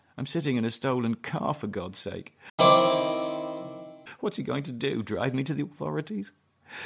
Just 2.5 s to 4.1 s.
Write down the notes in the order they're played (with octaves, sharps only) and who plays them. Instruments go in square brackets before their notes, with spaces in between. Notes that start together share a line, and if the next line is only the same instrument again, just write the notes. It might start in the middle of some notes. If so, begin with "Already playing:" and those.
[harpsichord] D#3 C4 E4 C#5 D6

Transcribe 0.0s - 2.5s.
I'm sitting in a stolen car, for God's sake.